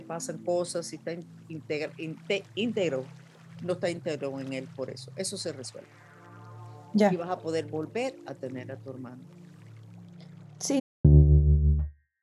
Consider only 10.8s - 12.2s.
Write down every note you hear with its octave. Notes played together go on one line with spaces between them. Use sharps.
D2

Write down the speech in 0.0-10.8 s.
pasen cosas, si está íntegro, no está íntegro en él por eso. Eso se resuelve. Ya. Y vas a poder volver a tener a tu hermano. Sí,